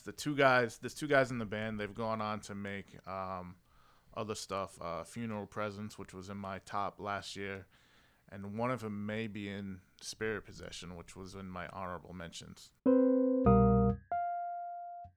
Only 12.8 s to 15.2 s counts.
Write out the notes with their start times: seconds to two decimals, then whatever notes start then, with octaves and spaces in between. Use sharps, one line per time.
12.86 C4 B4 C5
13.46 C2 B2 G3 A#4 F5 D#6
14.12 F5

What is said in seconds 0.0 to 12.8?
The two guys, there's two guys in the band. They've gone on to make um, other stuff. Uh, Funeral Presence, which was in my top last year, and one of them may be in Spirit Possession, which was in my honorable mentions